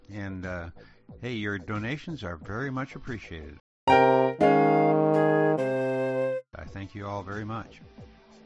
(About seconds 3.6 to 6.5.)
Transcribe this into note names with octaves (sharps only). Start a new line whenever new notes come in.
C3 A#4 G5 A#5
D#3 G#3 C#4 F5
G#4
C3 C5